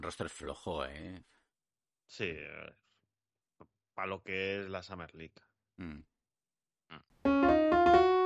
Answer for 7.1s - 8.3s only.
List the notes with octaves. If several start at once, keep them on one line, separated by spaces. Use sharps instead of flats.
C#4
F4
D#4
F4
F4
F#4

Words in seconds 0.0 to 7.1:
roster flojo, ¿eh? Sí, para lo que es la Summer League. Mm.